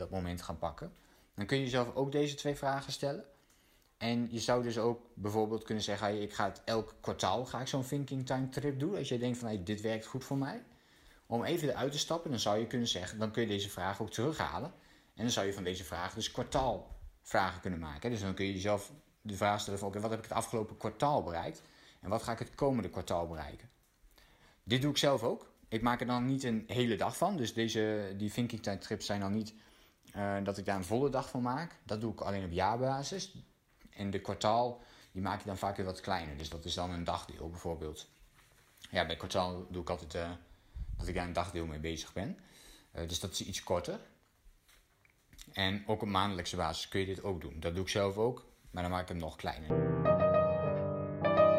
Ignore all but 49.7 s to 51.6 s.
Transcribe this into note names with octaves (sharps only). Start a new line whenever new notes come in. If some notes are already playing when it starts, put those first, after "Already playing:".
Already playing: E2 C3 D#3
F#2 D#3 D#5
D#5
D#5
G2 D3
G2 E3 D5
D#5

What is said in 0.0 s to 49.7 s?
dat moment gaan pakken. Dan kun je jezelf ook deze twee vragen stellen. En je zou dus ook bijvoorbeeld kunnen zeggen, ik ga het elk kwartaal ga ik zo'n thinking time trip doen. Als je denkt van, hey, dit werkt goed voor mij. Om even eruit te stappen, dan zou je kunnen zeggen, dan kun je deze vraag ook terughalen. En dan zou je van deze vraag dus kwartaalvragen kunnen maken. Dus dan kun je jezelf de vraag stellen van, oké, wat heb ik het afgelopen kwartaal bereikt? En wat ga ik het komende kwartaal bereiken? Dit doe ik zelf ook. Ik maak er dan niet een hele dag van. Dus deze, die thinking time trips zijn dan niet uh, dat ik daar een volle dag van maak. Dat doe ik alleen op jaarbasis. En de kwartaal, die maak je dan vaak weer wat kleiner. Dus dat is dan een dagdeel bijvoorbeeld. Ja, bij kwartaal doe ik altijd... Uh, dat ik daar een dagdeel mee bezig ben. Uh, dus dat is iets korter. En ook op maandelijkse basis kun je dit ook doen. Dat doe ik zelf ook, maar dan maak ik hem nog kleiner.